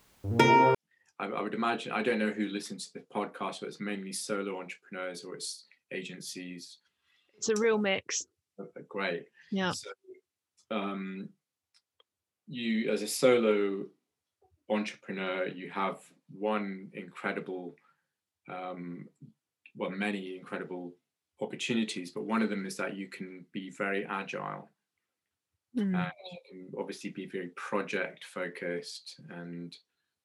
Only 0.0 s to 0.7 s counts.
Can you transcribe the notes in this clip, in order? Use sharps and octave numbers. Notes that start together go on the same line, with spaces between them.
G2
A#2
C3 A#4